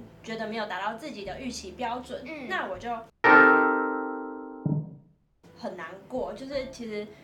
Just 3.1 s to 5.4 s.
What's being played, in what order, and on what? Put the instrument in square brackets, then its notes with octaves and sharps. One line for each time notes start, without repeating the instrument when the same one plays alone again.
[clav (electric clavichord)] C4 D#4 G4 A4 A#4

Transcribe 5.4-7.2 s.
很难过，就是其实